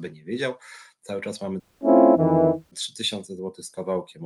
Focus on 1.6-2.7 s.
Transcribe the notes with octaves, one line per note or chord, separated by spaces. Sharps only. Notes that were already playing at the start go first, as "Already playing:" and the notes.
A3 C4 C#4 E4 F4
F2 D#3 E3